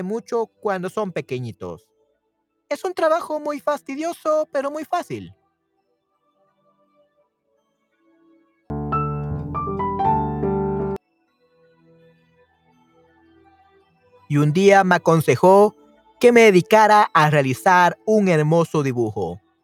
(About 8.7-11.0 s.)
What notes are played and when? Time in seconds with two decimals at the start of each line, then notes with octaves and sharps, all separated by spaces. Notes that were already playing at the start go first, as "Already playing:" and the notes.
Already playing: D2
8.92 D3 E6
9.30 E1
9.55 D6
9.67 G3
9.79 B5
9.99 G5
10.05 D2 A5
10.43 G3
10.80 G3